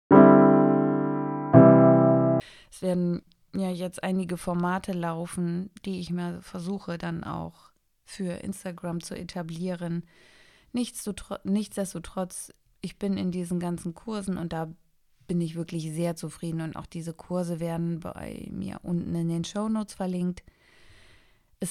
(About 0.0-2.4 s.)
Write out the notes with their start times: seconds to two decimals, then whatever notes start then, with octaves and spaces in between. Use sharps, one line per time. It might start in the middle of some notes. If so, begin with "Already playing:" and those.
0.11 D3 G3 C4 E4
1.53 C3 E3 G3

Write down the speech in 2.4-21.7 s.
Es werden ja jetzt einige Formate laufen, die ich mir versuche dann auch für Instagram zu etablieren. Nichtsdestotrotz, ich bin in diesen ganzen Kursen und da bin ich wirklich sehr zufrieden und auch diese Kurse werden bei mir unten in den Show Notes verlinkt. Es